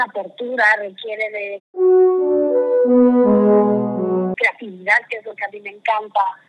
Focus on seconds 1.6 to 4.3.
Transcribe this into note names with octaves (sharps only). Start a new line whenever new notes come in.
F#4
D4
B4
B3
G#3
B2
F#3